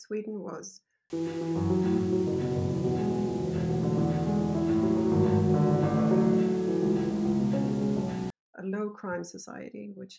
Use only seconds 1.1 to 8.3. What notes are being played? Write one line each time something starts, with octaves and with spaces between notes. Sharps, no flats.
E3
E3
E3
F#2
F#3
A2
A2
F#3
F#1
B2
F#1
E2
B2
G#3
G#3
C#2
E1
E1
D2
D3
E2
E2
G#3
E2
E4
A2
F#3
F#3
G#1
G#1
G#1
D3
A1
A1
A3
F#3
A3
A3
A3
E3
C#2
C#2
C#2
C#2
B2
C#4
G#4
G#3
B1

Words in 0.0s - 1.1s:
Sweden was